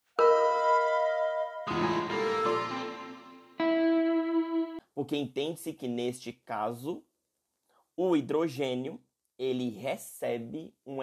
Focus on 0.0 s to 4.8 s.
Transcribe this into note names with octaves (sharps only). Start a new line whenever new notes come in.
A#4 D#5 F5 B5
E2 G#3 E4 F4 D#6
A2 G#5 B5
G3 A#3 A4
A#2 F3 F4 D5 C6
C4
E4